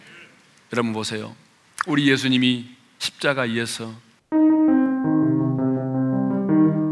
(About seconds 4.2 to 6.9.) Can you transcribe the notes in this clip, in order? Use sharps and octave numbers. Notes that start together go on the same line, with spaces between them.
D#4
D#4
C4
C4
D#3
C3
C3
C3
C3
C4
G3
G3
D#3
D#3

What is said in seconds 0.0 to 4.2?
여러분 보세요. 우리 예수님이 십자가에서